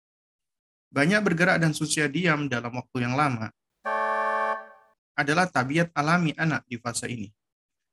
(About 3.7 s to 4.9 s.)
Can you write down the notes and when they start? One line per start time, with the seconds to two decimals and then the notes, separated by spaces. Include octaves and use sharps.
3.85 A3 C#5 D5 G5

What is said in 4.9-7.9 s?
adalah tabiat alami anak di fase ini.